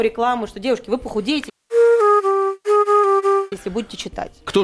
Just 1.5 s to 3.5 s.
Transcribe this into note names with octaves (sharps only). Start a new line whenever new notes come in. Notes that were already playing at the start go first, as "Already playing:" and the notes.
A#4
A#4
G#4
G4
G#4
G#4
G4
G4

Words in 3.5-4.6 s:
если будете читать. Кто